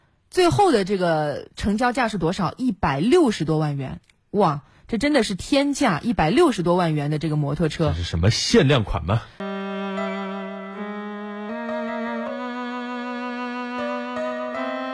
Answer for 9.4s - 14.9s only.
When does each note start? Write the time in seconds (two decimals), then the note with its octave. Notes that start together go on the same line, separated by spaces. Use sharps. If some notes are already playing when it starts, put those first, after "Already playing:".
Already playing: G3 D#5
9.97 E5
10.74 G#3
11.49 A#3 D#5
11.69 D#5
11.88 E5
12.06 D5
12.26 B3 C#5
13.78 D5
14.16 D#5
14.54 C4 E5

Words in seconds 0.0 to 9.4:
最后的这个成交价是多少？一百六十多万元，哇，这真的是天价！一百六十多万元的这个摩托车，这是什么限量款吗？